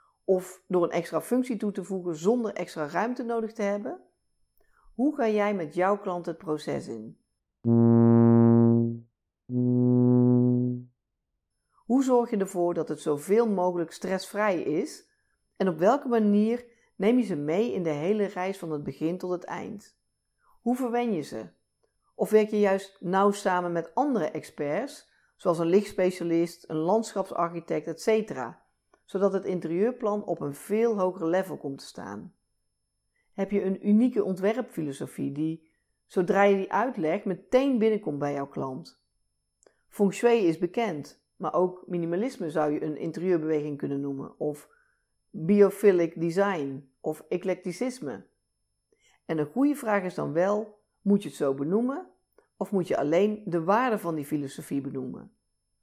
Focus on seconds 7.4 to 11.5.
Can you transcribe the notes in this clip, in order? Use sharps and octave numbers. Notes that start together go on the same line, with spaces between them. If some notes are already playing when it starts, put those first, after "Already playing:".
A#2
B2